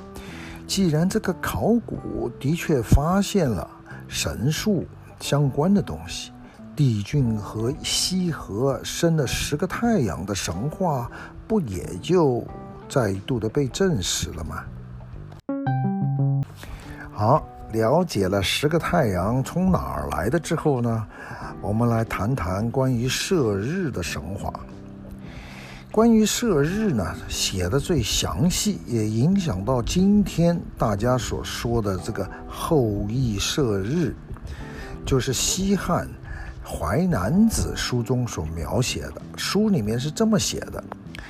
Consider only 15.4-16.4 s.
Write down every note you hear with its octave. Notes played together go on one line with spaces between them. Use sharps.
C#4
C3 G5
G3
C#3
C#3